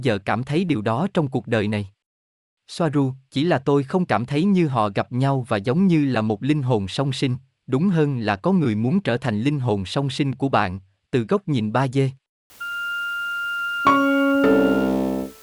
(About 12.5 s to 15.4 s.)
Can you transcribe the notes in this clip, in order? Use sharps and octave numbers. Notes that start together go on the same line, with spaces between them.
F6
C#4 C#6
C2 A4